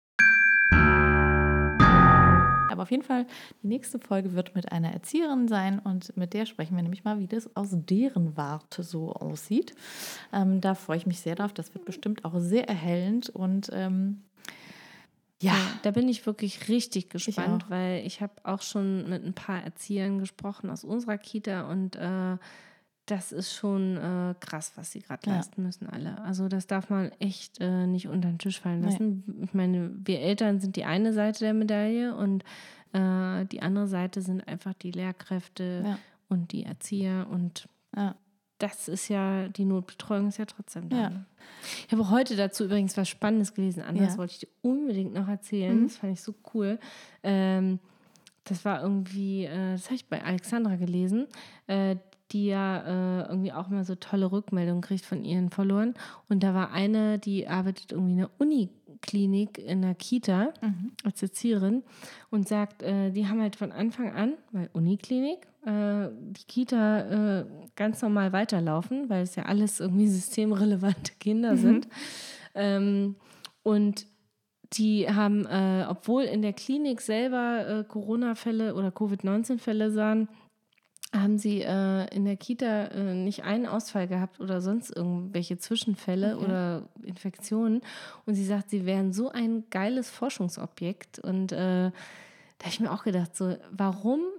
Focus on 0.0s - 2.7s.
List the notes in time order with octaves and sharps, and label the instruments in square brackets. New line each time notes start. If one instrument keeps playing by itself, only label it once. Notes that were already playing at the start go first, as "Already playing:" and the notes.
[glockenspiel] G6 G#6 D7
[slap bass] D2
[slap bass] F1 F2 B2 [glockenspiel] D#6 G#6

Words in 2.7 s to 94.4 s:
Aber auf jeden Fall, die nächste Folge wird mit einer Erzieherin sein und mit der sprechen wir nämlich mal, wie das aus deren Warte so aussieht. Ähm, da freue ich mich sehr drauf. Das wird bestimmt auch sehr erhellend und ähm, ja. Da bin ich wirklich richtig gespannt, auch. weil ich habe auch schon mit ein paar Erziehern gesprochen aus unserer Kita und äh, das ist schon äh, krass, was sie gerade Ja. leisten müssen alle. Also das darf man echt äh, nicht unter den Tisch fallen lassen. Ich meine, wir Eltern sind die eine Seite der Medaille und äh, die andere Seite sind einfach die Lehrkräfte Ja. und die Erzieher und Ja. Das ist ja, die Notbetreuung ist ja trotzdem da. Ja. ne? Ich habe heute dazu übrigens was Spannendes gelesen. Anders Ja. Mhm. wollte ich dir unbedingt noch erzählen. Das fand ich so cool. Ähm, das war irgendwie, äh, das habe ich bei Alexandra gelesen, äh, die ja äh, irgendwie auch mal so tolle Rückmeldungen kriegt von ihren Followern. Und da war eine, die arbeitet irgendwie in der Uniklinik in der Kita als Erzieherin und sagt, äh, die haben halt von Anfang an, weil Uniklinik, äh, die Kita äh, ganz normal weiterlaufen, weil es ja alles irgendwie systemrelevante Kinder sind. Ähm, und die haben, äh, obwohl in der Klinik selber äh, Corona-Fälle oder Covid-19-Fälle sahen, haben sie äh, in der Kita äh, nicht einen Ausfall gehabt oder sonst irgendwelche Zwischenfälle oder Infektionen. Und sie sagt, sie wären so ein geiles Forschungsobjekt. Und äh, da habe ich mir auch gedacht, so, warum